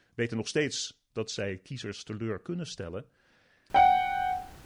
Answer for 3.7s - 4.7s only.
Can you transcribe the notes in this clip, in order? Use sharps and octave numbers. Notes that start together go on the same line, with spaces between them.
F#5 G5